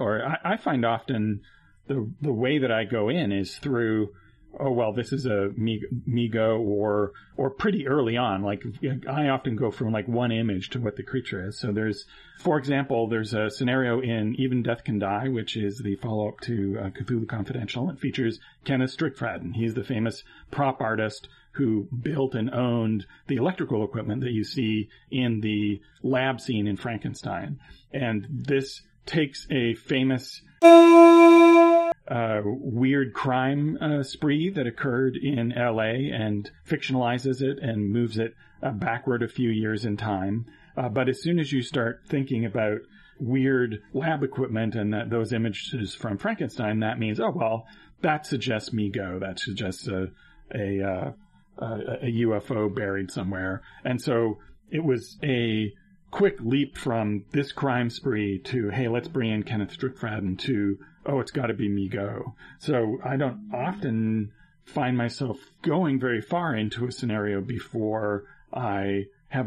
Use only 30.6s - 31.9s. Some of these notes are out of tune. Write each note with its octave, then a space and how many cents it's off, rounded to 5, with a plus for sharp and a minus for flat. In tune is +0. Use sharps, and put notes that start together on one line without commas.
E4 +35